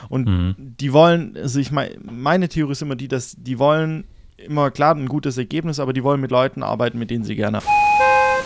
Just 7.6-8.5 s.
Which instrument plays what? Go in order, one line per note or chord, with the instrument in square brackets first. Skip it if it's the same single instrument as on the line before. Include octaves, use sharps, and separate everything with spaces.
[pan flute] G#5
[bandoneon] C5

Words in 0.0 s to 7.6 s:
Und mhm. die wollen, also ich meine, meine Theorie ist immer die, dass die wollen immer klar ein gutes Ergebnis, aber die wollen mit Leuten arbeiten, mit denen sie gerne